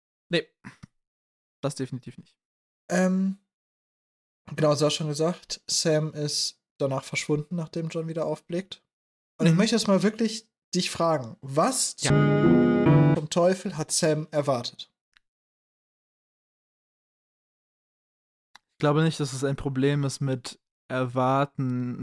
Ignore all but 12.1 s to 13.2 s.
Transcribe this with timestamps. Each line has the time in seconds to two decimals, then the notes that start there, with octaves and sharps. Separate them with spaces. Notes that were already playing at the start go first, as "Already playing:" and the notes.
Already playing: D3 F3 G#3 B3
12.43 F3 B3
12.86 D3 E3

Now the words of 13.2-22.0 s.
zum Teufel hat Sam erwartet? Ich glaube nicht, dass es ein Problem ist mit Erwarten.